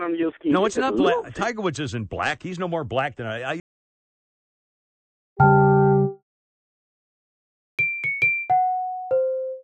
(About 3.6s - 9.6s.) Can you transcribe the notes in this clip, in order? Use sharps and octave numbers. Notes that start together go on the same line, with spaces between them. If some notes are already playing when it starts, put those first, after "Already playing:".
C#3 G3 G4 G5 A5 F6
D7
C#7
D7
F#5
C5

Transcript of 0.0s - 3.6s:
under your skin. No, it's not black. Tiger Woods isn't black. He's no more black than I. I